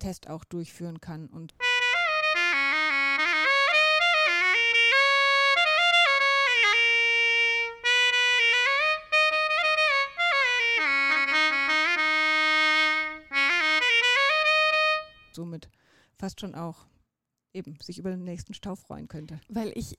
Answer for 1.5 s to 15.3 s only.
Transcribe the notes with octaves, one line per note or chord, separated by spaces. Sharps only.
B4
B4
F5
D#5
D#5
F4
C#4
D#4
C#4
D#4
F4
D#4
C#5
F5
D#5
F5
D#5
F4
F#4
A#4
A#4
C#5
F5
D#5
F5
F5
C#5
C#5
B4
A#4
G#4
A#4
B4
B4
A#4
B4
C#5
D#5
D#5
D#5
D#5
F5
D#5
D#5
C#5
F5
C#5
B4
A#4
D#4
C#4
D#4
C#4
C#4
D#4
C#4
D#4
F4
D#4
C#4
F4
D#4
B4
A#4
B4
C#5
D#5
D#5
D#5